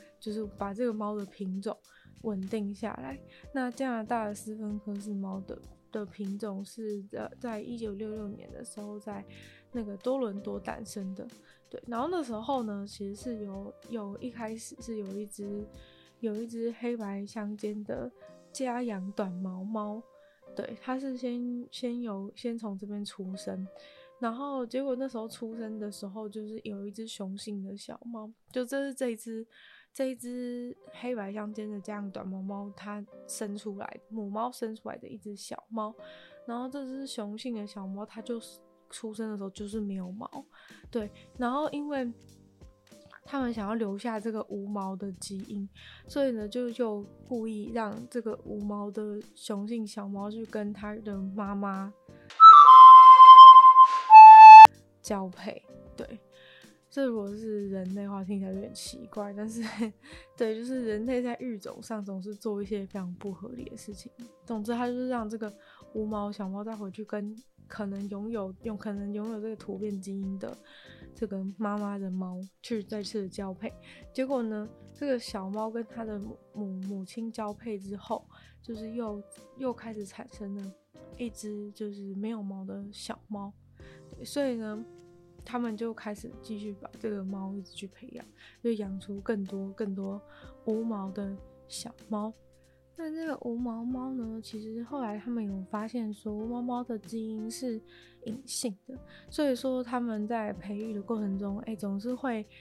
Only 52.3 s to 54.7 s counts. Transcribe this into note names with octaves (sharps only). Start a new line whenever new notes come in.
E6
D6
C6
A5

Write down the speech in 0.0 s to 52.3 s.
就是把这个猫的品种稳定下来。那加拿大的斯芬克斯猫的的品种是在在一九六六年的时候在那个多伦多诞生的。对，然后那时候呢，其实是有有一开始是有一只有一只黑白相间的家养短毛猫。对，它是先先有先从这边出生，然后结果那时候出生的时候，就是有一只雄性的小猫，就这是这只这一只黑白相间的这样短毛猫，它生出来母猫生出来的一只小猫，然后这只雄性的小猫，它就是出生的时候就是没有毛，对，然后因为。他们想要留下这个无毛的基因，所以呢，就就故意让这个无毛的雄性小猫去跟它的妈妈